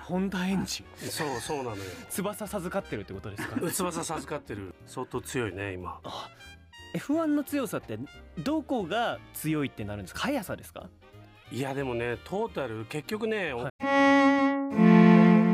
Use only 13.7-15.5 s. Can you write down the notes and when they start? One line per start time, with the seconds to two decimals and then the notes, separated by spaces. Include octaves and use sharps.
13.84 C#4
14.74 F3 A3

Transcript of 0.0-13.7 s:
ホンダエンジン？そうそうなのよ。翼授かってるってことですか？翼授かってる。相当強いね今 F1 の強さって どこが強いってなるんですか？速さですか？いやでもねトータル結局ねはい。